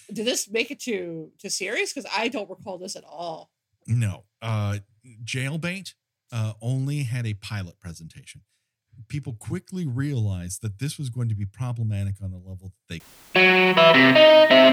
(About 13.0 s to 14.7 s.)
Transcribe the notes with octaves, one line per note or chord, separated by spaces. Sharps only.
F#3
B4 E5
C3
D#4
C4 E5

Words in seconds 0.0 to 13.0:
Did this make it to to series? Because I don't recall this at all. No, uh, Jailbait uh, only had a pilot presentation. People quickly realized that this was going to be problematic on a level that they